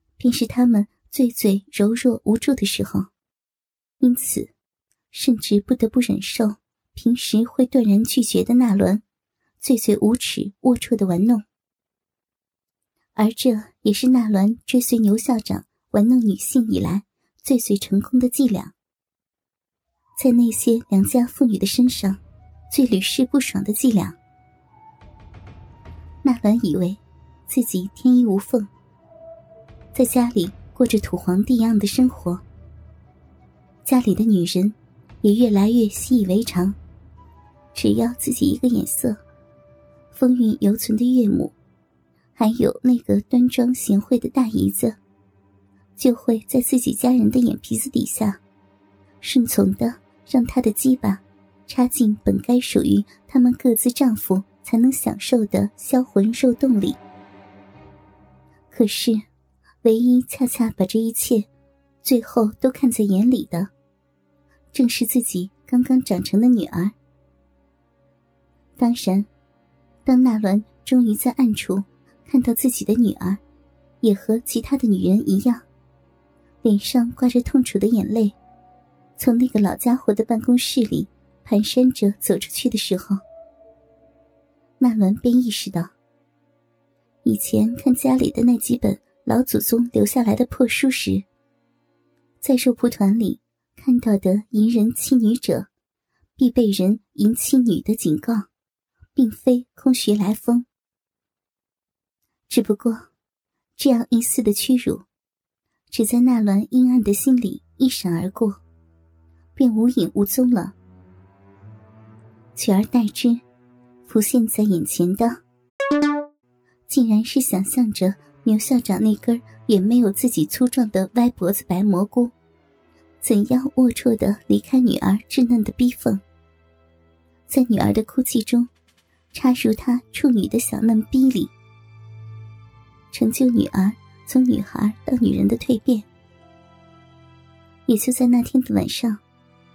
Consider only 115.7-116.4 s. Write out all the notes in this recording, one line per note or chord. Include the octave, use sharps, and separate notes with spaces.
C#5
D4
D4